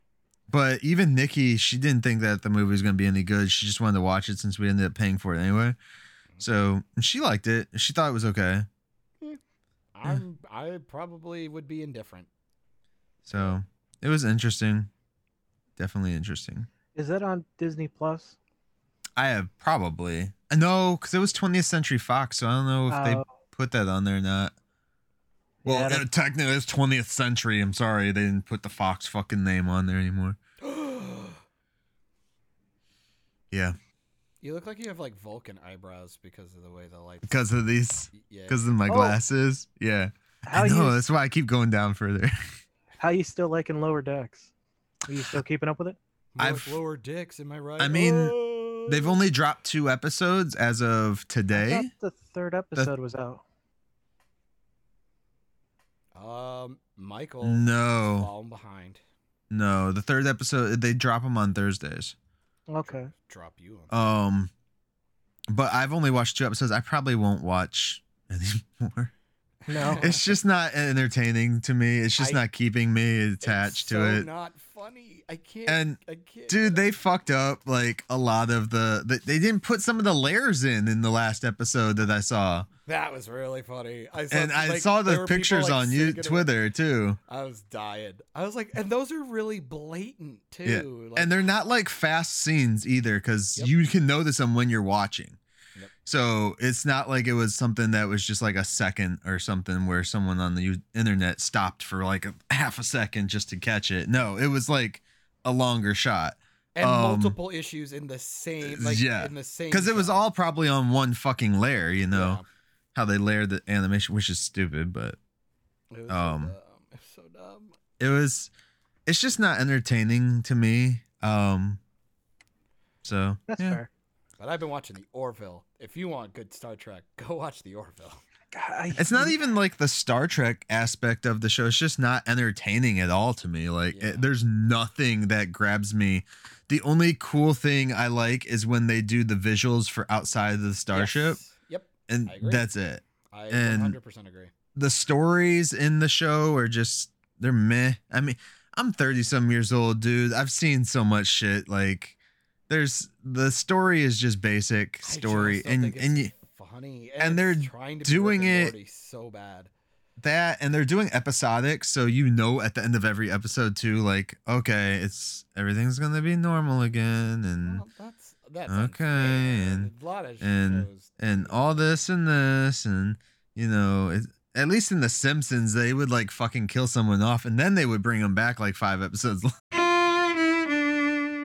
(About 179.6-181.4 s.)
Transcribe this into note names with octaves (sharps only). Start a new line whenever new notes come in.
F4
E4
D4